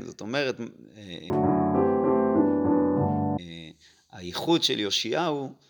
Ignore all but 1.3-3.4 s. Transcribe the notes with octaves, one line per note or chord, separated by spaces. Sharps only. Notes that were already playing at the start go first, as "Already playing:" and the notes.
Already playing: F#2 D3 F#3 A3 E4
F#2 D3 F#3 A3 E4
E3 A3 C4 G4
E3 A3 C4 G4
F#2 E3 B3 D4
F#2 E3 B3 D4
G2 D3 A3